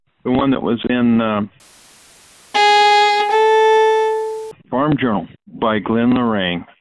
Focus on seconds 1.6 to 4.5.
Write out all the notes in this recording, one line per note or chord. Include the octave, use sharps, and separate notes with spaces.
G#4
A4